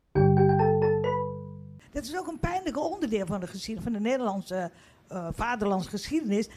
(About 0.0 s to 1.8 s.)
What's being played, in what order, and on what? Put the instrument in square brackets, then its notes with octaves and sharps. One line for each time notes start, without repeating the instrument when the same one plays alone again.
[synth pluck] A1 G2 D3 G3 G4 G5
G4 G5
G5
A4 A5
A4 A5
B4 B5